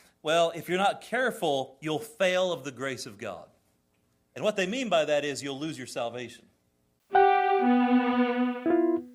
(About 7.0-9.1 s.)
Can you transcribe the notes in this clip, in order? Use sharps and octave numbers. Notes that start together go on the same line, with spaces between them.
G4 F#5 G5
B3
E4 F4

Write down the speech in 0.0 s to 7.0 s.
well, if you're not careful, you'll fail of the grace of God. And what they mean by that is you'll lose your salvation.